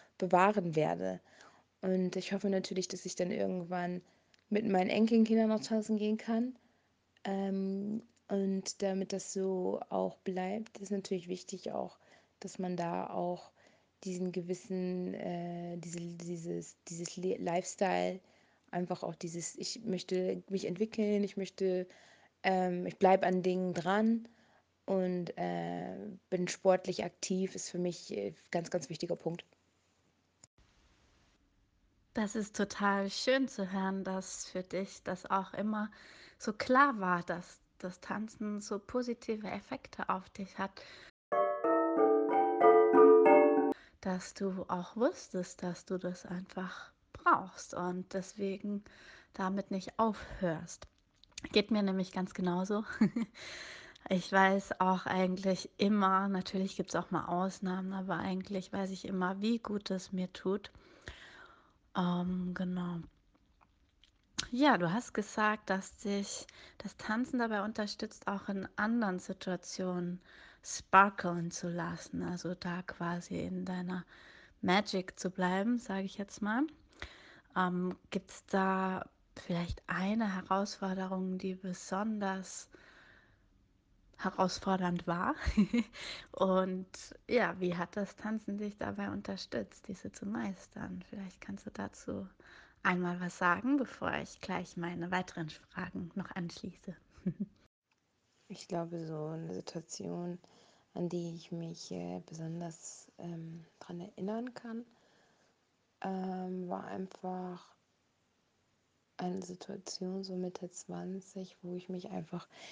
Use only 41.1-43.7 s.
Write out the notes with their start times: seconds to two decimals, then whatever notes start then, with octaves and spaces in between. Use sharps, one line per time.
41.32 G4 A#4 D5 F5 C#6
41.64 E4 A#4 E5
41.97 D4 A4 C#5 G5
42.29 F4 C#5 G5
42.61 F4 A4 C#5 F5
42.93 C#4 F4 A4
43.25 D4 G4 D5 G5 A#5
43.57 C#4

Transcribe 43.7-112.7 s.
dass du auch wusstest, dass du das einfach brauchst und deswegen damit nicht aufhörst. Geht mir nämlich ganz genauso. Ich weiß auch eigentlich immer, natürlich gibt es auch mal Ausnahmen, aber eigentlich weiß ich immer, wie gut es mir tut. Ähm, genau. Ja, du hast gesagt, dass dich das Tanzen dabei unterstützt, auch in anderen Situationen sparkeln zu lassen, also da quasi in deiner Magic zu bleiben, sage ich jetzt mal. Ähm, Gibt es da vielleicht eine Herausforderung, die besonders herausfordernd war? Und ja, wie hat das Tanzen dich dabei unterstützt, diese zu meistern? Vielleicht kannst du dazu einmal was sagen, bevor ich gleich meine weiteren Fragen noch anschließe. ich glaube, so eine Situation, an die ich mich äh, besonders ähm, daran erinnern kann, ähm, war einfach eine Situation so Mitte 20, wo ich mich einfach